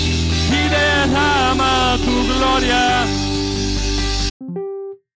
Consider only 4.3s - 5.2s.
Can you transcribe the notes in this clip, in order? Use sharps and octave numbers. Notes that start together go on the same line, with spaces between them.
C4
F3
G4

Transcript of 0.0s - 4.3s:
y derrama tu gloria.